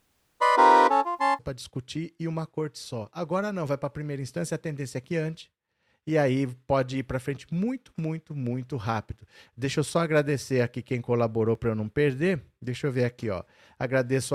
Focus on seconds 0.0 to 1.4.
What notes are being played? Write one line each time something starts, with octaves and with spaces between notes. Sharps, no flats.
B4 D5 D#5 B5 C6
C4 D#4 F4 G4 A#4 B4
C#4 A4
F4
C#4 A5 C6